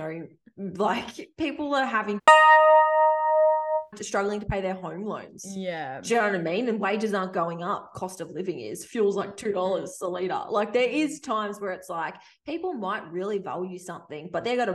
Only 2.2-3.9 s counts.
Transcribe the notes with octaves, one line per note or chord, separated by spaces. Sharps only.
D#5 A#5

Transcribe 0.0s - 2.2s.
know, like people are having